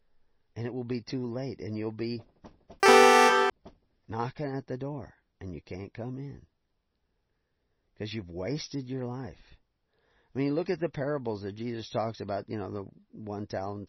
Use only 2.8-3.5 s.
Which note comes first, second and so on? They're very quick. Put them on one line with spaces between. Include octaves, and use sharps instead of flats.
G4 A4 B3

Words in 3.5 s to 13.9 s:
knocking at the door and you can't come in because you've wasted your life. I mean, look at the parables that Jesus talks about, you know, the one talent,